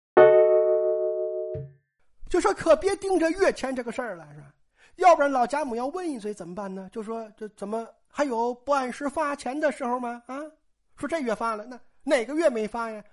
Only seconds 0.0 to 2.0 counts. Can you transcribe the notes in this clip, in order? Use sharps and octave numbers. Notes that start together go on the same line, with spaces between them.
F#4 A4 D#5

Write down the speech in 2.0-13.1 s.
就说可别盯着月钱这个事儿了，是吧？要不然老贾母要问一嘴怎么办呢？就说这怎么？还有不按时发钱的时候吗？啊，说这月发了，那哪个月没发呀？